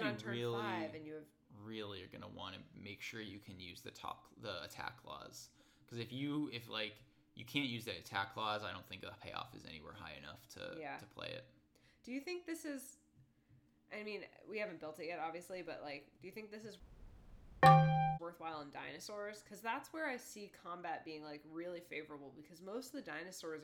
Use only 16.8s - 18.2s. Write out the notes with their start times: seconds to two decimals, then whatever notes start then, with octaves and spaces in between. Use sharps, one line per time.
17.63 D#3 G5 D6